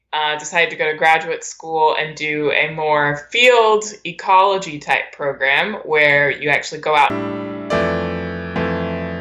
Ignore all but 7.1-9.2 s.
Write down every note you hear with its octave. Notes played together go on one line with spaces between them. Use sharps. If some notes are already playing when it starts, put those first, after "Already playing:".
Already playing: A2 G3 D4 E5
F2 E3 A3 D5
F2 E3 A3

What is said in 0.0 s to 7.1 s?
uh, decided to go to graduate school and do a more field ecology type program where you actually go out